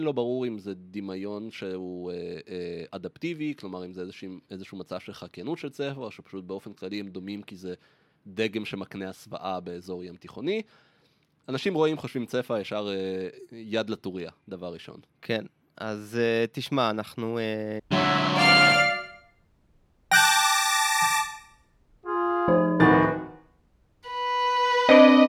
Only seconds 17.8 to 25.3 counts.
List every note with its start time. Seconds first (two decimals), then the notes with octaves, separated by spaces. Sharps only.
17.92 D3 F#3 G#3 E5
18.36 D5 F5 F6
20.11 G5 A5 D6 F#6 G6 A#6
22.05 F4 G#4
22.48 F3 D#4 C5
22.80 D1 D#3 F#4 B4 A6
24.09 B4
24.89 C4 D4 D#5 D6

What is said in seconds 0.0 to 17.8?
לא ברור אם זה דמיון שהוא אה, אה, אדפטיבי, כלומר אם זה איזשהו, איזשהו מצב של חקיינות של או שפשוט באופן כללי הם דומים כי זה דגם שמקנה הסוואה באזור ים תיכוני. אנשים רואים, חושבים צפע, ישר אה, יד לטוריה, דבר ראשון. כן, אז אה, תשמע, אנחנו אה,